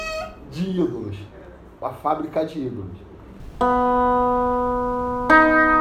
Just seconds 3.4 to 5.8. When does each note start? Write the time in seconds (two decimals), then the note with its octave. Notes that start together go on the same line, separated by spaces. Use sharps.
3.61 B3
5.30 D#4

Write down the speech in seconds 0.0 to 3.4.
de Ídolos. A Fábrica de Ídolos.